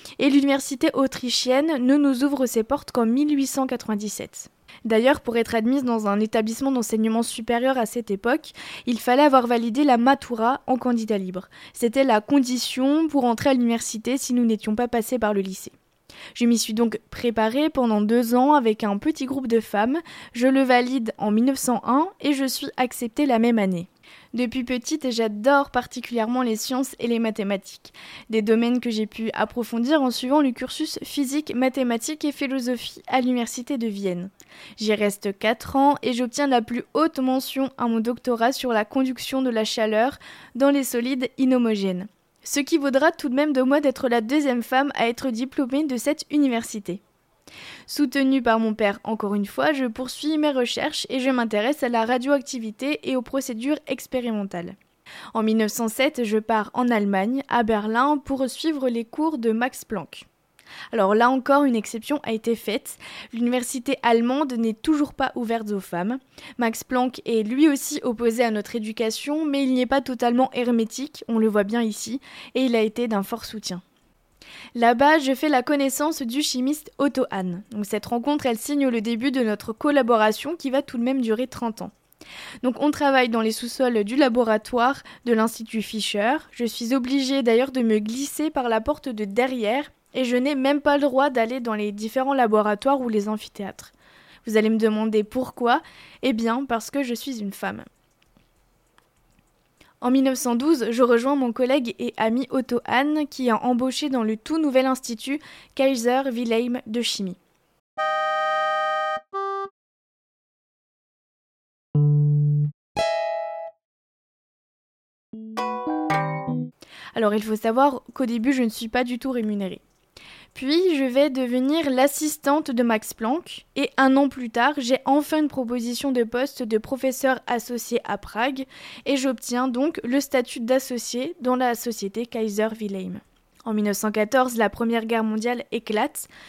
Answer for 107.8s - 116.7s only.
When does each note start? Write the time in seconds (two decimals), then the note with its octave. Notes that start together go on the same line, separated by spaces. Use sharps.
107.98 D#5 G5
109.34 G4
111.95 D3
112.97 D#5 E5 G#5
115.33 A3
115.57 F#4 B4
115.87 D#4 F#5 G5
116.10 D#3 G3 C4 A#6 C#7
116.47 D#3 B3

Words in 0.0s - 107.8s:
et l'université autrichienne ne nous ouvre ses portes qu'en 1897. D'ailleurs, pour être admise dans un établissement d'enseignement supérieur à cette époque, il fallait avoir validé la Matura en candidat libre. C'était la condition pour entrer à l'université si nous n'étions pas passés par le lycée. Je m'y suis donc préparée pendant deux ans avec un petit groupe de femmes. Je le valide en 1901 et je suis acceptée la même année. Depuis petite, j'adore particulièrement les sciences et les mathématiques, des domaines que j'ai pu approfondir en suivant le cursus physique, mathématiques et philosophie à l'Université de Vienne. J'y reste 4 ans et j'obtiens la plus haute mention à mon doctorat sur la conduction de la chaleur dans les solides inhomogènes. Ce qui vaudra tout de même de moi d'être la deuxième femme à être diplômée de cette université. Soutenue par mon père encore une fois, je poursuis mes recherches et je m'intéresse à la radioactivité et aux procédures expérimentales. En 1907, je pars en Allemagne, à Berlin, pour suivre les cours de Max Planck. Alors là encore, une exception a été faite. L'université allemande n'est toujours pas ouverte aux femmes. Max Planck est lui aussi opposé à notre éducation, mais il n'y est pas totalement hermétique, on le voit bien ici, et il a été d'un fort soutien. Là-bas, je fais la connaissance du chimiste Otto Hahn. Cette rencontre, elle signe le début de notre collaboration qui va tout de même durer 30 ans. Donc on travaille dans les sous-sols du laboratoire de l'Institut Fischer. Je suis obligée d'ailleurs de me glisser par la porte de derrière et je n'ai même pas le droit d'aller dans les différents laboratoires ou les amphithéâtres. Vous allez me demander pourquoi? Eh bien parce que je suis une femme. En 1912, je rejoins mon collègue et ami Otto Hahn qui a embauché dans le tout nouvel institut Kaiser Wilhelm de chimie.